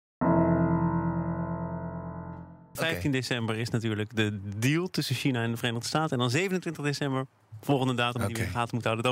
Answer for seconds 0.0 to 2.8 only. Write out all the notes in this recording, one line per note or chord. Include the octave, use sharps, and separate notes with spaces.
F1 E3